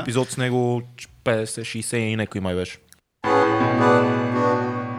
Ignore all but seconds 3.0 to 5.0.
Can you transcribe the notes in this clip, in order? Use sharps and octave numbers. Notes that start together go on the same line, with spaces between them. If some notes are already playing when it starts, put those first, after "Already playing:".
A2 C#4 G#4 B4 F#5 A5
A2
B2
G#4 B4 D5 F#5 A5
B3 D4 F#4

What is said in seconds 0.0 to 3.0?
епизод с него 50-60 и някой май беше.